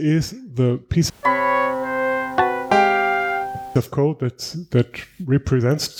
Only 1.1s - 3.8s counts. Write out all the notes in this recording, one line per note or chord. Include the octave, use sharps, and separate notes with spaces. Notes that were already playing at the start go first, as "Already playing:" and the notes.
C3 C#5 B5 C#6
C5
F#4 B4 A5
G#3 G4 F5 G5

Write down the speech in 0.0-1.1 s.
is the piece